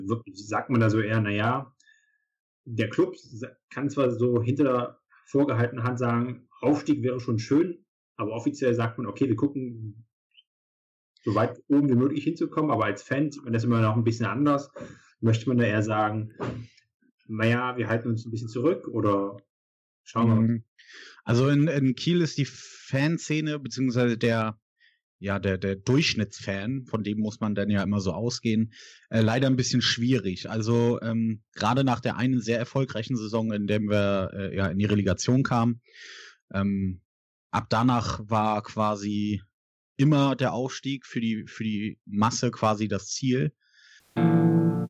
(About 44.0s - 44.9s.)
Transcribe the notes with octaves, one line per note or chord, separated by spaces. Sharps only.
A#2 D3 E3 F3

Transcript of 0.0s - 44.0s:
Wird, sagt man da so eher, naja, der Club kann zwar so hinter vorgehaltener Hand sagen, Aufstieg wäre schon schön, aber offiziell sagt man, okay, wir gucken so weit oben wie möglich hinzukommen, aber als Fan man das immer noch ein bisschen anders. Möchte man da eher sagen, naja, wir halten uns ein bisschen zurück oder schauen wir mal. Mhm. Also in, in Kiel ist die Fanszene, beziehungsweise der, ja, der, der Durchschnittsfan, von dem muss man dann ja immer so ausgehen, äh, leider ein bisschen schwierig. Also ähm, gerade nach der einen sehr erfolgreichen Saison, in der wir äh, ja in die Relegation kamen, ähm, ab danach war quasi immer der Aufstieg für die, für die Masse quasi das Ziel.